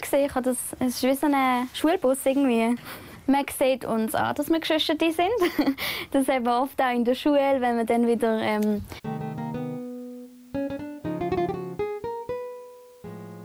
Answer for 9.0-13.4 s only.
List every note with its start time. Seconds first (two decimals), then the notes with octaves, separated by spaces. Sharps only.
9.04 C3 D#3 G3 A3
9.21 A3
9.38 A#3
9.54 B3
10.55 C#4
10.70 C#4
10.79 D4
11.04 C#3 F3 G#3 D#4
11.21 F4
11.32 F#4
11.37 F4
11.49 G4
11.54 F#4
11.79 G#4
12.04 A#4
12.29 B4
13.04 A2 F3 G#3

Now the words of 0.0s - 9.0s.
Es ist wie so ein Schulbus irgendwie. Man sieht uns an, dass wir Geschwister sind. das eben oft auch in der Schule, wenn man dann wieder, ähm,